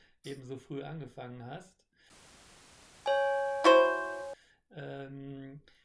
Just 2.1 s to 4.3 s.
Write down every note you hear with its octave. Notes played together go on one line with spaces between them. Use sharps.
C#5 G#5
E4 F#4 C5